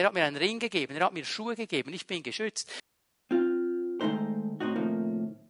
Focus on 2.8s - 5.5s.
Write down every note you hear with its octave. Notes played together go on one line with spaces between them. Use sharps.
C4 F4
D#3 E3 G#3 A3 D#4 C5
A2 C4 D#4 F#4
A2 C3 D#3 F3 A#3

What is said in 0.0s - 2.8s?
Er hat mir einen Ring gegeben. Er hat mir Schuhe gegeben. Ich bin geschützt.